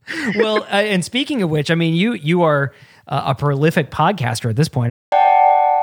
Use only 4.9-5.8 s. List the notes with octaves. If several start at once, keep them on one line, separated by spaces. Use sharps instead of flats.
D5 F#5 G5 A5